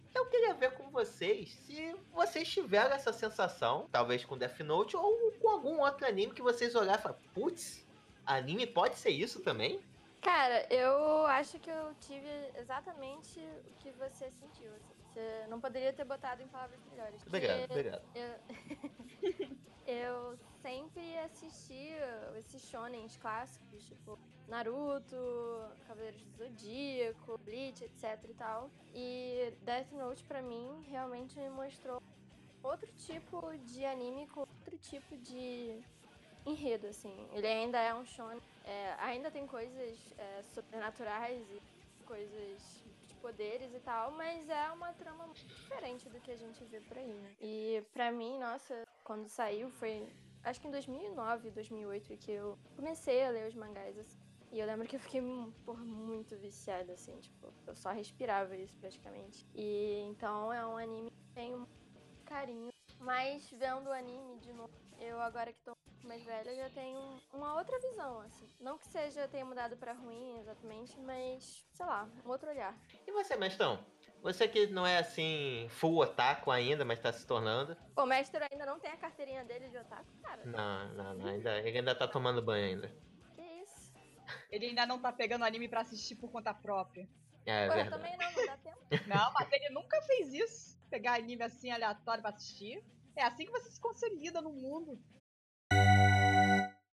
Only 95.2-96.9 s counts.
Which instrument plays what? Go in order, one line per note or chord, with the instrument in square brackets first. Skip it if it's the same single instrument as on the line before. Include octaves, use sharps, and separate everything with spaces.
[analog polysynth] G2 F#5 B6